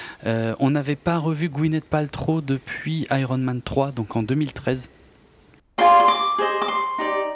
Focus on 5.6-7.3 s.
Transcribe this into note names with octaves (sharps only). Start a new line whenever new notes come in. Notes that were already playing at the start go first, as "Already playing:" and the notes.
F4 G#4 D5 C6
C6
D6
G#4 C5 D#5
D6
C6
D#4 G4 D5